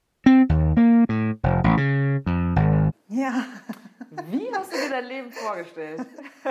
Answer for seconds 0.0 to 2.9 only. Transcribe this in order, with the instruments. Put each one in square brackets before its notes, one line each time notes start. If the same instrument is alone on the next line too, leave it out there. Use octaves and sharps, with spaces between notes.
[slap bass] C4
D#2
A#3
A2
F1
A1
C#3
F2
G#1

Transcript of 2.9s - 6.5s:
Ja. Wie hast du dir dein Leben vorgestellt